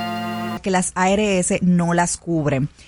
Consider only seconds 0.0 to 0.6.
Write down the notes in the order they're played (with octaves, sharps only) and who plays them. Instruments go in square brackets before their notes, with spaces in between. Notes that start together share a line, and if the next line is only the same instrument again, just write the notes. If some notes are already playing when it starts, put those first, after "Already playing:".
Already playing: [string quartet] A2 F3 F5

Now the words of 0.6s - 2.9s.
que las ARS no las cubren.